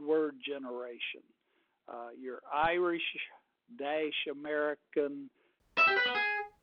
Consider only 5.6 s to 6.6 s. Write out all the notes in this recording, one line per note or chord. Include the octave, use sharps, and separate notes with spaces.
E5
G4
B4
B3
G#4